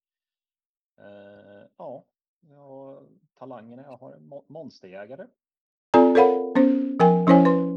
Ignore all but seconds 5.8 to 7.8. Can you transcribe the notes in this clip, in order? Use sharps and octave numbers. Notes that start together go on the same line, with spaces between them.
C4 F4 A4 D5 G#5 A#5
A4 A#4 C#5 F5 F#5 B5
B3 C#4 C5
F3 A#4 G5 G#5
F3 C#4 E4 C5 C#5 G#5
B4 C6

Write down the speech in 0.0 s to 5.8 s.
Eh, ja, jag talangerna. Jag har en monsterjägare.